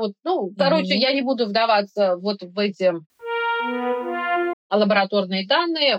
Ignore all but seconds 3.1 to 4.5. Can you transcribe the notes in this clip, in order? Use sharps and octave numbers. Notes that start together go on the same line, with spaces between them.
A#4
B3
F4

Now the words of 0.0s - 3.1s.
Вот, ну, mm-hmm. короче, я не буду вдаваться вот в эти